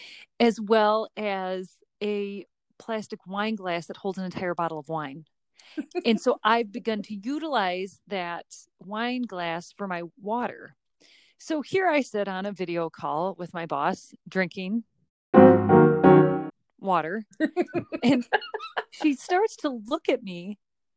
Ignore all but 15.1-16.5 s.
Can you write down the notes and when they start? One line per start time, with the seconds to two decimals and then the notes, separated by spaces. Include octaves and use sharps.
15.34 G#2 F3 C4 F#4
15.69 D#3 F#3 A#3
16.04 D#3 F#3 C#4